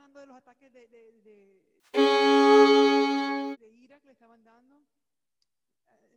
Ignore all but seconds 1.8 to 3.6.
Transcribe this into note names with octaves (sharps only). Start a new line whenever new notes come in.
C#4 G#4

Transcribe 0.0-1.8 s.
dando de los ataques de, de- de-